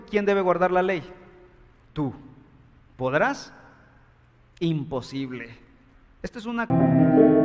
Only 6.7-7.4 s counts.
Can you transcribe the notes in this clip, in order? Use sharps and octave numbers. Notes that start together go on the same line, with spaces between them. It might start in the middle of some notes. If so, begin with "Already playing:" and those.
Already playing: C3 E3 C4
C3
D#3
A3